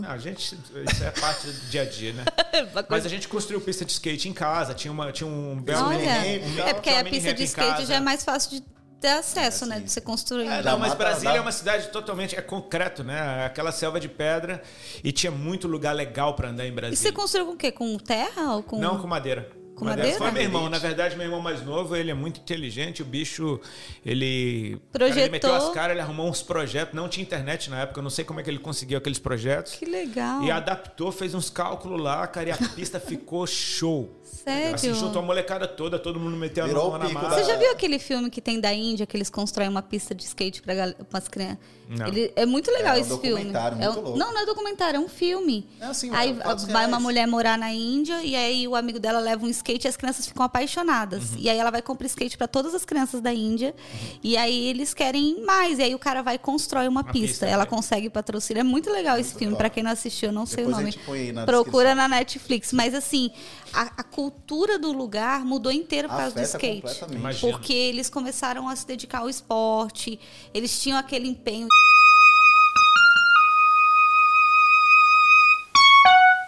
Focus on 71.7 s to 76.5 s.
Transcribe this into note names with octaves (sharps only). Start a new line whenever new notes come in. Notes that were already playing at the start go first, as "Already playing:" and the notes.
Already playing: D#6
D#6
F6
F6
D#6
C#6
F#5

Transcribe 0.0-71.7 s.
Não, a gente, isso é parte do dia a dia, né? Mas a gente construiu pista de skate em casa, tinha, uma, tinha um belo Olha, um, é porque a pista de skate já é mais fácil de ter acesso, é, né? De você construir. É, não, mas Brasília é uma cidade totalmente é concreto, né? Aquela selva de pedra e tinha muito lugar legal para andar em Brasília. E você construiu com o quê? Com terra ou com Não, com madeira. Com madeira? Foi meu irmão. Na verdade, meu irmão mais novo, ele é muito inteligente. O bicho, ele. Projetou. Cara, ele meteu as caras, ele arrumou uns projetos. Não tinha internet na época, eu não sei como é que ele conseguiu aqueles projetos. Que legal. E adaptou, fez uns cálculos lá, cara, e a pista ficou show. Sério? Assim, juntou a molecada toda, todo mundo meteu Virou a mão na massa. Você já viu aquele filme que tem da Índia, que eles constroem uma pista de skate para as crianças? Não. Ele, é muito legal é, esse filme. Muito é um, louco. Não, não é documentário, é um filme. É assim, aí vai uma mulher morar na Índia e aí o amigo dela leva um skate e as crianças ficam apaixonadas. Uhum. E aí ela vai comprar skate para todas as crianças da Índia. Uhum. E aí eles querem mais. E aí o cara vai e constrói uma, uma pista. pista. Ela consegue patrocinar. É muito legal muito esse filme. Para quem não assistiu, eu não Depois sei o nome. Na Procura descrição. na Netflix. Mas assim, a, a, cultura do lugar mudou inteiro por causa do skate. Porque eles começaram a se dedicar ao esporte. Eles tinham aquele empenho.